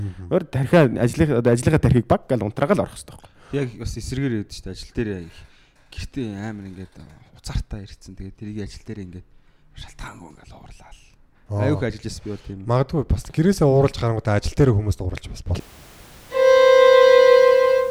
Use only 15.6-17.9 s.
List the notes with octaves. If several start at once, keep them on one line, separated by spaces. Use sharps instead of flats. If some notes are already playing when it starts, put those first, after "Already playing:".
B4 C5